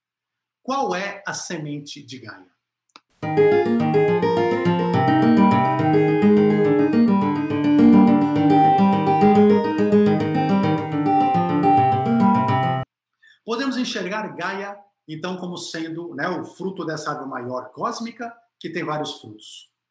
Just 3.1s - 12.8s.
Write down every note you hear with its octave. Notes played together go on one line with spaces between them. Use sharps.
D#3
G#4
F4
A#3
D#3
G#4
F3
A#4
F4
C4
F3
A#4
C3
D#4
A#3
G3
C3
D#4
D#3
G#4
D#4
G#3
D#3
G#4
D3
D#4
A#3
G3
D3
D#4
D3
D4
A#3
G3
D3
D4
D#3
G4
C4
G3
D#3
G4
G#3
G#3
A#4
D#4
G#3
G#3
D#3
D#3
C4
G3
D#3
D#3
D3
G4
C4
F3
D3
G4
C3
C3
A#3
G3
C3
C3
F3